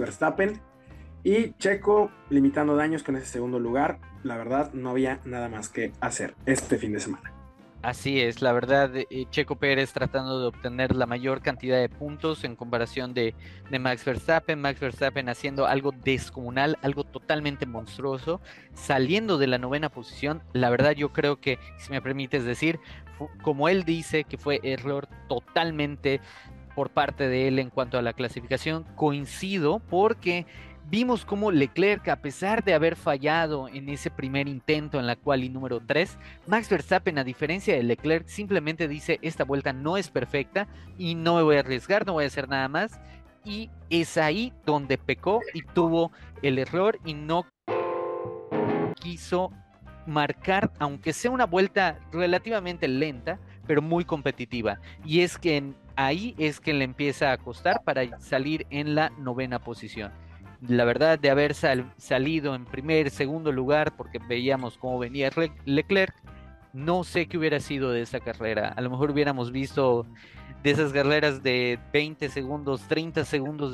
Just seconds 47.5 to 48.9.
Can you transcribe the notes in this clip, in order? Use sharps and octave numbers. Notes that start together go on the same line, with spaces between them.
F4 G4 A4 B4 C5
D#3 A3 B3 C4 G#4 A#4
C#3 E3 B3 F#4 G#4 G5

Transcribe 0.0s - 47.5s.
Verstappen. Y Checo limitando daños con ese segundo lugar. La verdad, no había nada más que hacer este fin de semana. Así es, la verdad, eh, Checo Pérez tratando de obtener la mayor cantidad de puntos en comparación de, de, Max Verstappen, Max Verstappen haciendo algo descomunal, algo totalmente monstruoso, saliendo de la novena posición, la verdad yo creo que, si me permites decir, como él dice que fue error totalmente por parte de él en cuanto a la clasificación, coincido porque Vimos cómo Leclerc, a pesar de haber fallado en ese primer intento en la quali número 3, Max Verstappen, a diferencia de Leclerc, simplemente dice, esta vuelta no es perfecta y no me voy a arriesgar, no voy a hacer nada más. Y es ahí donde pecó y tuvo el error y no